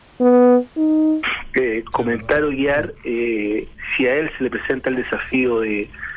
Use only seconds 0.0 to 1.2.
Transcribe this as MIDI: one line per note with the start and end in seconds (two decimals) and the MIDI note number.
0.21 0.56 59
0.77 1.17 63